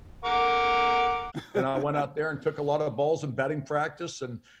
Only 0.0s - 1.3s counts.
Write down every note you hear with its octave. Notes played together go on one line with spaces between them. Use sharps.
A#4 F#5 D6